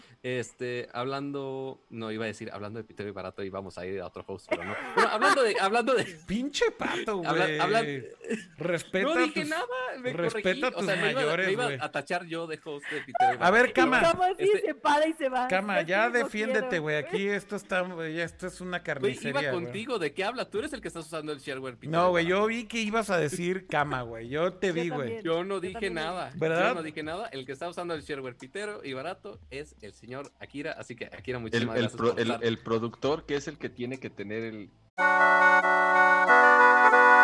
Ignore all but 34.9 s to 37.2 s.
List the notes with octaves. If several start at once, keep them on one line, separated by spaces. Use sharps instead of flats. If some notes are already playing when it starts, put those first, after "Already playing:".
F#3 D4 F#4 F#5
E5
F#5
F#3 D4 F#4 E5
F#5
B3 D4 F#4 E5
D5
B4
B4
A4
B3 D4 F#4 B4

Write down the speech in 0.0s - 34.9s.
Este, hablando, no iba a decir hablando de pitero y barato y vamos a ir a otro host, pero no. Bueno, hablando de, hablando de. Pinche pato, güey. Habla, respeta. No dije nada, me respeta a tus mayores, me iba, a tachar yo de host de pitero y barato. A ver, Cama. Cama sí este... se para y se va. Cama, ya defiéndete, güey. Aquí esto está, ya esto es una carnicería. iba contigo, ¿de qué habla? Tú eres el que estás usando el shareware pitero. No, güey, yo vi que ibas a decir Cama, güey. Yo te vi, güey. Yo no dije nada. ¿Verdad? Yo no dije nada el que está usando el shareware pitero y barato es el señor Akira. Así que Akira, muchísimas el, gracias. El, productor, que es el que tiene que tener el,